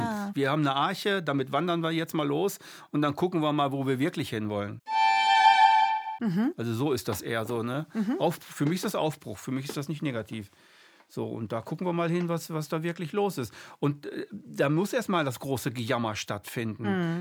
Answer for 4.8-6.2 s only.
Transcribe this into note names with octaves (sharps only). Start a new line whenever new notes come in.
G5 A5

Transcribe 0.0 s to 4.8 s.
Ja. Wir haben eine Arche, damit wandern wir jetzt mal los und dann gucken wir mal, wo wir wirklich hinwollen.